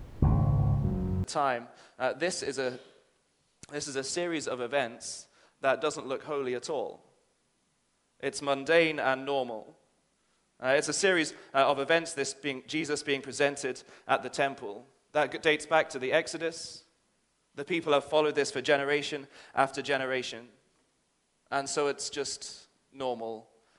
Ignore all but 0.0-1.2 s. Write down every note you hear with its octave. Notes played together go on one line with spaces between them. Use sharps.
G#1 C#2
F#2